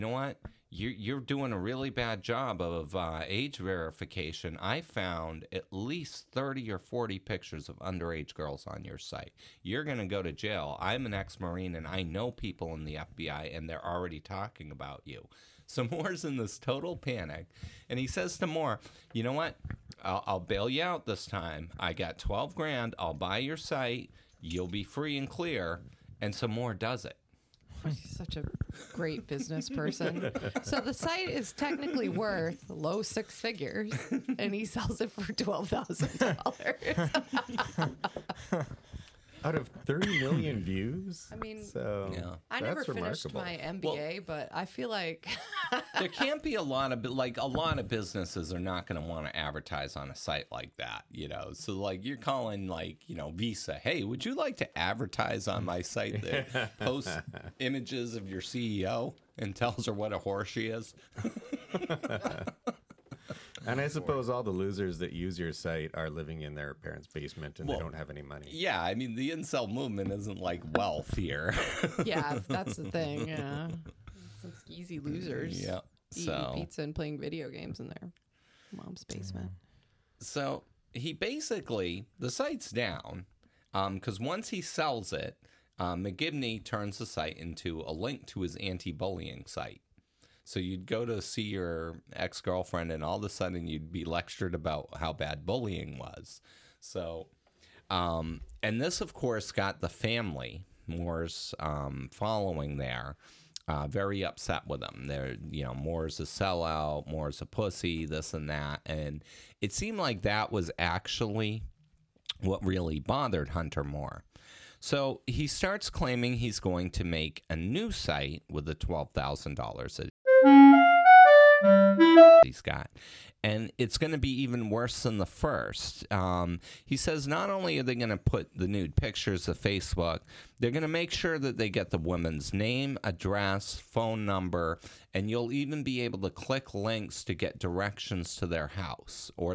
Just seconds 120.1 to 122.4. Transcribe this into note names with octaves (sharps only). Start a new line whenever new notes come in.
C5
C#4
F5
F#5
D5
G3
E4
E5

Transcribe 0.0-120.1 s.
know what? You're you're doing a really bad job of uh, age verification. I found at least thirty or forty pictures of underage girls on your site. You're gonna go to jail. I'm an ex-marine, and I know people in the FBI, and they're already talking about you." So Moore's in this total panic, and he says to Moore, "You know what? I'll, I'll bail you out this time. I got twelve grand. I'll buy your site." You'll be free and clear and some more does it. He's such a great business person. So the site is technically worth low six figures, and he sells it for twelve thousand dollars. Out of 30 million views? I mean, so Yeah. I never that's finished remarkable. my MBA, but I feel like there can't be a lot of like a lot of businesses are not going to want to advertise on a site like that, you know. So like you're calling like you know Visa, hey, would you like to advertise on my site that posts images of your CEO and tells her what a whore she is? And I suppose all the losers that use your site are living in their parents' basement and Well, they don't have any money. Yeah, I mean the incel movement isn't like wealth here. yeah, that's the thing. Yeah, some skeezy losers. yeah. eating pizza and playing video games in their mom's basement. So he basically the site's down because once he sells it, um, McGibney turns the site into a link to his anti-bullying site. So you'd go to see your ex-girlfriend, and all of a sudden you'd be lectured about how bad bullying was. So, um, and this, of course, got the family Moore's um, following there. Uh, very upset with him. They're, you know, Moore's a sellout, Moore's a pussy, this and that. And it seemed like that was actually what really bothered Hunter Moore. So he starts claiming he's going to make a new site with the $12,000 that